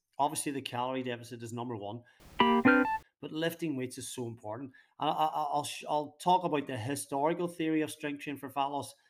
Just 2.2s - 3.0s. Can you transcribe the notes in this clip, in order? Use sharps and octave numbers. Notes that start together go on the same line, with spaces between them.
A#3 G4 B5
C4 D4 B4 F6 G6
A5